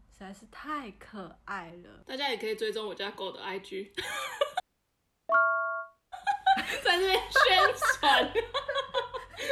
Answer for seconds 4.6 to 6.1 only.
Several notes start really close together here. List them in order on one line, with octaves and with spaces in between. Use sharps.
E5 C#6 F6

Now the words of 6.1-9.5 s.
在那边宣传。